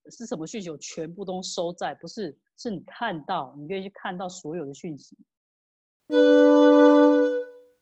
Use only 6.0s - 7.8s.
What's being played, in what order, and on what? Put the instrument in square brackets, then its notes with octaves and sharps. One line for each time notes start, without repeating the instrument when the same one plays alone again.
[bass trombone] D4 [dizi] B4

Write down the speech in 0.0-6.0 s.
是什么讯息，我全部都收在，不是，是你看到，你愿意去看到所有的讯息。